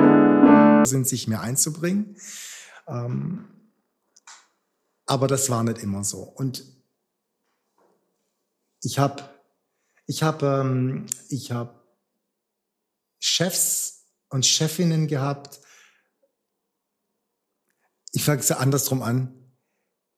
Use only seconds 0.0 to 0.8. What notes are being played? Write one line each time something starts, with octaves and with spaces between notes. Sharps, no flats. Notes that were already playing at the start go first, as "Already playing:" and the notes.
Already playing: D3 G#3 B3 E4
D3 A3 D4